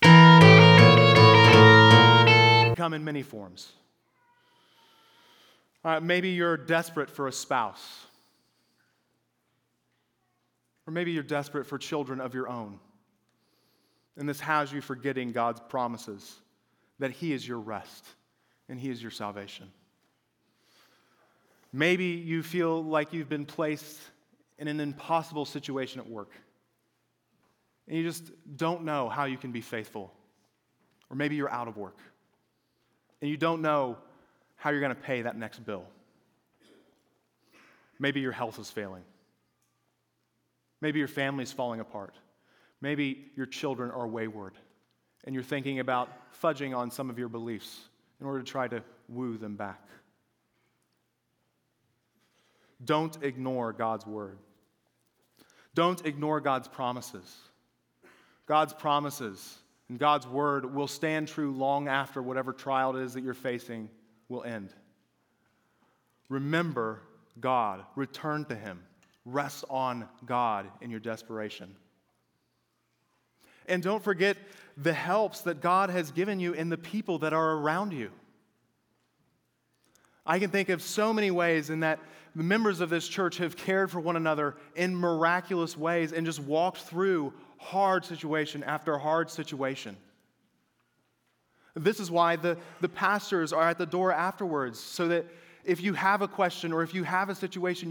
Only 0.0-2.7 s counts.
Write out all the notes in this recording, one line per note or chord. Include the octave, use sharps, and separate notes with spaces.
E3 A#4
A2 G4
A#4
A#2 C#5
C#5
A2 C#5
A#4
A#2 A4
A2 A#4
A#2
A4